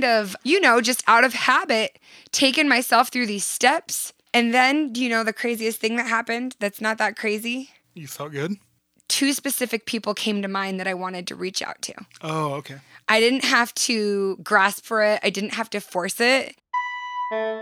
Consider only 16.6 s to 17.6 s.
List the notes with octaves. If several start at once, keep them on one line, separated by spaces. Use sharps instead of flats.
B5
A3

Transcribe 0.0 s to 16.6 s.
of, you know, just out of habit, taken myself through these steps. And then, do you know the craziest thing that happened that's not that crazy? You felt good? Two specific people came to mind that I wanted to reach out to. Oh, okay. I didn't have to grasp for it. I didn't have to force it.